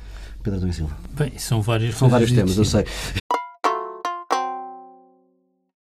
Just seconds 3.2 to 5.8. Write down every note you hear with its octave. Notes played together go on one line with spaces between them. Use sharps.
F5 B5
F#3 A3 F4
F4
F#3 C4